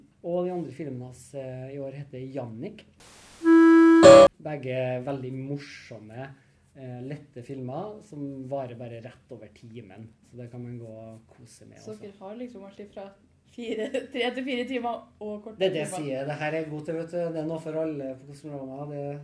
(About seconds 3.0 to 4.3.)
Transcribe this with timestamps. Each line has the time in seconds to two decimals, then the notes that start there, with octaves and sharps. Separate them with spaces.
3.43 E4
4.03 G2 C#4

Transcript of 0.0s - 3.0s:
Og de andre filmene hans eh, i år heter Jannik.